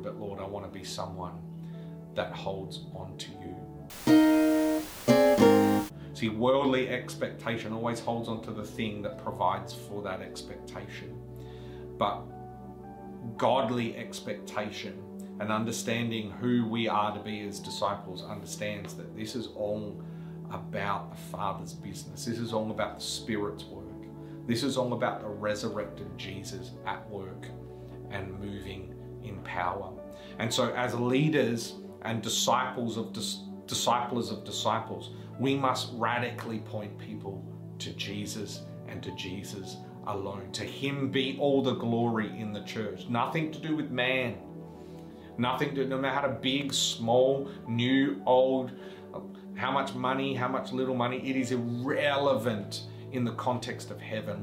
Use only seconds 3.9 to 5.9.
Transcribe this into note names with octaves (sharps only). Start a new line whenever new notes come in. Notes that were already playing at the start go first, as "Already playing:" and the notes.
D#4 A#4 D#5 F5
C4 G#4 D5
G#2 C4 A#4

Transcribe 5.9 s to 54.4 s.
See, worldly expectation always holds on to the thing that provides for that expectation. But godly expectation and understanding who we are to be as disciples understands that this is all about the Father's business. This is all about the Spirit's work. This is all about the resurrected Jesus at work and moving in power. And so, as leaders and disciples of dis- disciples of disciples, we must radically point people to Jesus and to Jesus alone. To Him be all the glory in the church. Nothing to do with man. Nothing to, no matter how big, small, new, old, how much money, how much little money, it is irrelevant in the context of heaven.